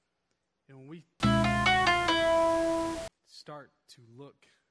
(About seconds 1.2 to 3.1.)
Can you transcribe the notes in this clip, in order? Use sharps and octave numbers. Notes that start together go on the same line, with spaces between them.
C#2 B2 G#3 C#4 E4
F4
F#4
F4
E4